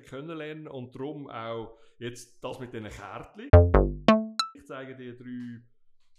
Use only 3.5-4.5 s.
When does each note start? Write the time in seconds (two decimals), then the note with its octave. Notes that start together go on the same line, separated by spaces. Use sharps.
3.53 F2
3.74 G1
4.08 A3
4.39 E6